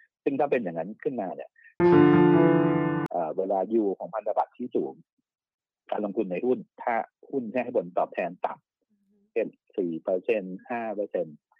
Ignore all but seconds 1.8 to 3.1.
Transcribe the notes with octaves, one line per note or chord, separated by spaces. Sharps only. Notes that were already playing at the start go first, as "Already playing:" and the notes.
Already playing: F3
D3
F3
E3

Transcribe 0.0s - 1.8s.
ซึ่งถ้าเป็นอย่างนั้นขึ้นมาเนี่ย